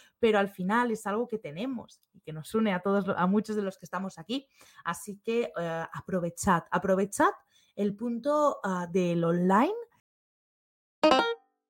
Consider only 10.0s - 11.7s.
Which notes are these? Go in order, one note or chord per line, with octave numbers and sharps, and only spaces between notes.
D#4
C4
A#4